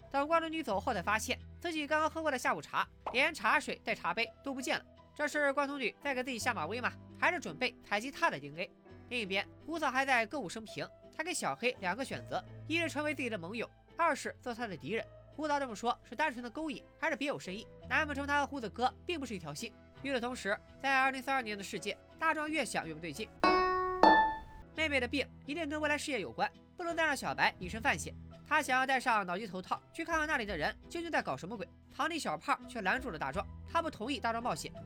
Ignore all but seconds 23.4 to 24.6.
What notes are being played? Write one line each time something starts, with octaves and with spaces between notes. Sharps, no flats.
F#4
A5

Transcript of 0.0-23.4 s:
等光头女走后，才发现自己刚刚喝过的下午茶，连茶水带茶杯都不见了。这是光头女在给自己下马威吗？还是准备采集他的 DNA？另一边，胡子还在歌舞升平。他给小黑两个选择：一是成为自己的盟友，二是做他的敌人。胡子这么说，是单纯的勾引，还是别有深意？难不成他和胡子哥并不是一条心？与此同时，在二零三二年的世界，大壮越想越不对劲。